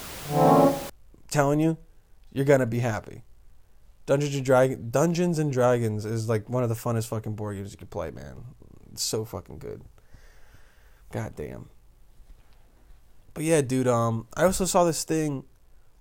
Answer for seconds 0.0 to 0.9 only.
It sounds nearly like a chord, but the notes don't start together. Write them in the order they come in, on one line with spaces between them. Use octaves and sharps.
D3 E3 C4 A#2 C#4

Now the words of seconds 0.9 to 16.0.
I'm telling you, you're gonna be happy. Dungeons and Dungeons and Dragons is like one of the funnest fucking board games you can play, man. It's so fucking good. God damn. But yeah, dude, um I also saw this thing